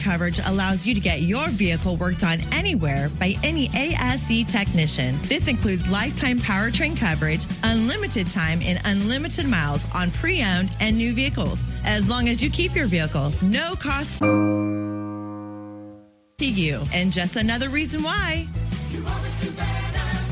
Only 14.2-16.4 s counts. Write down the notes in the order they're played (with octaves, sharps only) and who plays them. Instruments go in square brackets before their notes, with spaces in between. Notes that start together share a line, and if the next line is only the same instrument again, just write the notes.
[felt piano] G#2 D#4 C5 D6 D7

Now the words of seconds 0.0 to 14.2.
coverage allows you to get your vehicle worked on anywhere by any ASE technician. This includes lifetime powertrain coverage, unlimited time, and unlimited miles on pre-owned and new vehicles. As long as you keep your vehicle, no cost